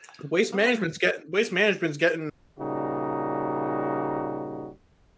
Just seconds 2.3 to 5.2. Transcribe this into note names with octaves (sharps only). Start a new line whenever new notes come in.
A#2 C#3 G3 D#4 F#4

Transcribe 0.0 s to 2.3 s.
Waste management's get waste management's getting